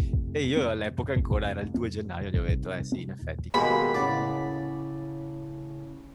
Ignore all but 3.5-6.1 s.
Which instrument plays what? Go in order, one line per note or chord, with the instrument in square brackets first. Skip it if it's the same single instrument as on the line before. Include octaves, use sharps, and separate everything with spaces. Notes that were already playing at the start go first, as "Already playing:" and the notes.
[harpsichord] B2 G#3 A#3 [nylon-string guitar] D#3 B3 G4 [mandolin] B5
[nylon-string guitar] A2 C#3 F#5 [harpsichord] D5